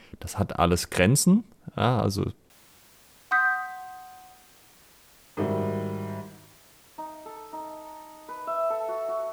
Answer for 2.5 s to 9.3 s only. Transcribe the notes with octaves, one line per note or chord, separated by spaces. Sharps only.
F#5 C6 D#6 G6 B6
G#2 D#3 G3 E4 F#4
D#4
A4
D#4
B4
E5
A4
F#4
F#4